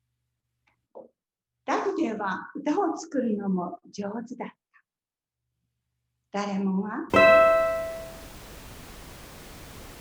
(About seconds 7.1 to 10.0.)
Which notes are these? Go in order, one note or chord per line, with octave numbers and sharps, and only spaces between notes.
C5 E5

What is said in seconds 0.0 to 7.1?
う。ダビデは歌を作るのも上手だった。誰もが